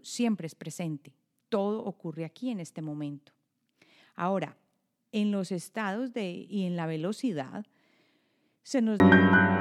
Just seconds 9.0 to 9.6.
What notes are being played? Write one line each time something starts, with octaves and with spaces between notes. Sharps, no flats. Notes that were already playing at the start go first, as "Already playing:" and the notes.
Already playing: G2 F#3 C#4 A#6
G6
F#6